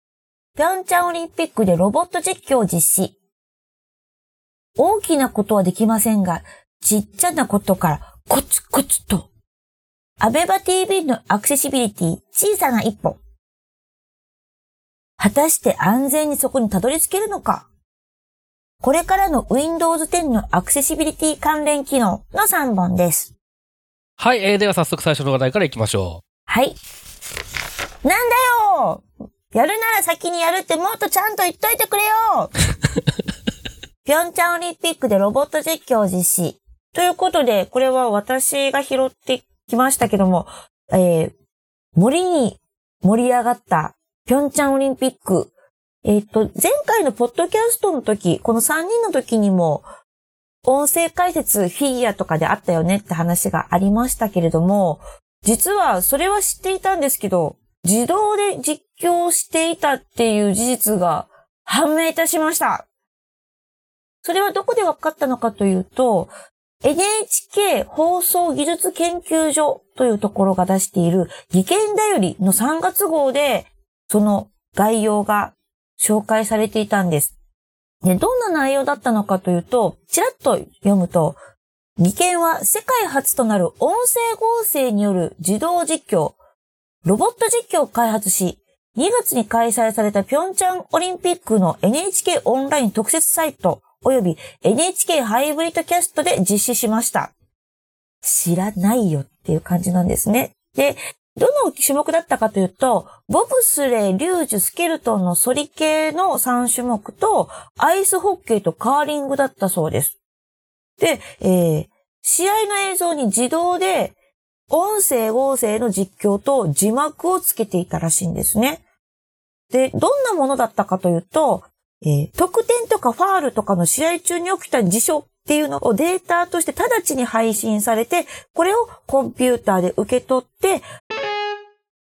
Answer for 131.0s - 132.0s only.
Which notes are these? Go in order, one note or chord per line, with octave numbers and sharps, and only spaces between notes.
A4
C#5
G#4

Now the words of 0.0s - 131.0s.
ピョンチャンオリンピックでロボット実況を実施。大きなことはできませんが、ちっちゃなことからコツコツと。アベバ TV のアクセシビリティ小さな一歩。果たして安全にそこにたどり着けるのか これからの Windows 10のアクセシビリティ関連機能の3本です。はい、えーでは早速最初の話題からいきましょはい。なんだよやるなら先にやるってもっとちゃんと言っといてくれよピョンチャンオリンピックでロボット実況を実施。ということで、これは私が拾ってきましたけども、えー、森に盛り上がったピョンチャンオリンピック。えっ、と、前回のポッドキャストの時、この3人の時にも、音声解説フィギュアとかであったよねって話がありましたけれども、実はそれは知っていたんですけど、自動で実況していたっていう事実が判明いたしました。それはどこで分かったのかというと、NHK 放送技術研究所というところが出している技研だよりの3月号で、その概要が紹介されていたんです。で、どんな内容だったのかというと、ちらっと読むと、技研は世界初となる音声合成による自動実況、ロボット実況を開発し、2月に開催されたピョンチャンオリンピックの NHK オンライン特設サイト及び NHK ハイブリッドキャストで実施しました。知らないよっていう感じなんですね。で、どの種目だったかというと、ボブスレー、リュージュ、スケルトンのソリ系の3種目と、アイスホッケーとカーリングだったそうです。で、えー、試合の映像に自動で、音声合成の実況と字幕をつけていたらしいんですね。で、どんなものだったかというと、えー得点とかファールとかの試合中に起きた事象っていうのをデータとして直ちに配信されて、これをコンピューターで受け取って、